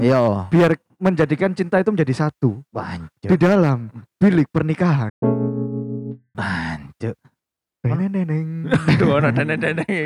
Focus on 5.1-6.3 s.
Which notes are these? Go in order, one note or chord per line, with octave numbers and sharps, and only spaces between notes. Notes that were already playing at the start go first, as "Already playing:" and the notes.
B2 A3 C#4 G#4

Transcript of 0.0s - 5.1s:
Yo. biar menjadikan cinta itu menjadi satu di Wancuk. dalam bilik pernikahan.